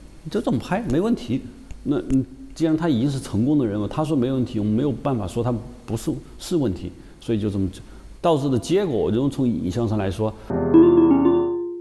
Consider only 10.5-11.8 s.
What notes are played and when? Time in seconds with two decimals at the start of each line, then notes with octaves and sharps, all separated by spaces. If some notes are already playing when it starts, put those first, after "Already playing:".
Already playing: E2 C3 F3 G#3
10.74 E4
10.83 F4
10.97 E4
11.11 C#4
11.25 F4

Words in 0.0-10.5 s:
就这么拍没问题。那嗯，既然他已经是成功的人了，他说没问题，我们没有办法说他不是是问题，所以就这么导致的结果，我认为从影像上来说，